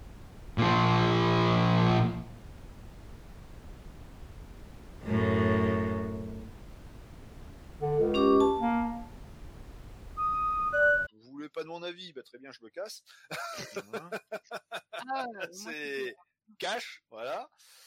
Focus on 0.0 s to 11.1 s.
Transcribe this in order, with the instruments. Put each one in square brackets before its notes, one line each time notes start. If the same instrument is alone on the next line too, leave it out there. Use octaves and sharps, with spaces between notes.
[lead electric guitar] A#2 F3
[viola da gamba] F#2 A2
[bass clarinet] D3
C#2
[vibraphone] C#4 G4 D6
A5
[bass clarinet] A#3
[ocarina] D#6
[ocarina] D5 [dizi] F#6